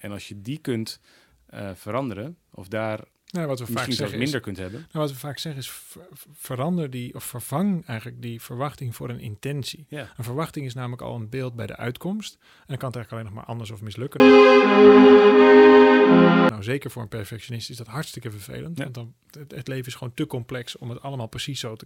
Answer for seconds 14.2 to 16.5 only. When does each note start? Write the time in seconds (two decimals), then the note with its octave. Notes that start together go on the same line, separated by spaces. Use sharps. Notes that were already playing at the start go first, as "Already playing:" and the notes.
Already playing: C4 G#4 C5
14.67 G#3 C4 G#4
15.36 C4 D#4 G#4 C5
16.04 F3 G#3 C4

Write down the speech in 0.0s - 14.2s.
En als je die kunt eh, veranderen, of daar Nou, wat we vaak misschien zeggen is, minder kunt hebben. nou, wat we vaak zeggen is ver- verander die of vervang eigenlijk die verwachting voor een intentie. Ja, Een verwachting is namelijk al een beeld bij de uitkomst. En dan kan het eigenlijk alleen nog maar anders of mislukken.